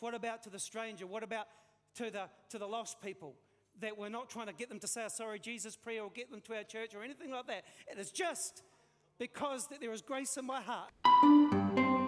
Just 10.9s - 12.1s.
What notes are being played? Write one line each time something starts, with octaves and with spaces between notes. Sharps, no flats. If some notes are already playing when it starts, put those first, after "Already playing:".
B5
D4
G2
C4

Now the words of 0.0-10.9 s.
What about to the stranger? What about to the, to the lost people? That we're not trying to get them to say a sorry Jesus prayer or get them to our church or anything like that. It is just because there is grace in my heart